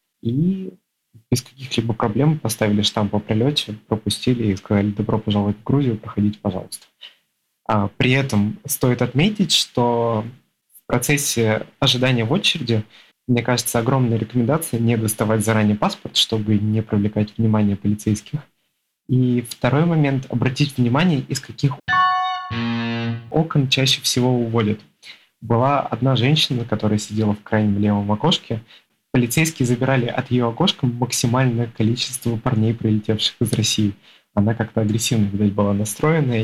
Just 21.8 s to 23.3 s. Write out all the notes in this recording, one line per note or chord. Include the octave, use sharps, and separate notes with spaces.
F#5 C#6 A6
A#2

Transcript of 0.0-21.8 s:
и без каких-либо проблем поставили штамп о прилете, пропустили и сказали «добро пожаловать в Грузию, проходите, пожалуйста». А при этом стоит отметить, что в процессе ожидания в очереди, мне кажется, огромная рекомендация не доставать заранее паспорт, чтобы не привлекать внимание полицейских. И второй момент– обратить внимание, из каких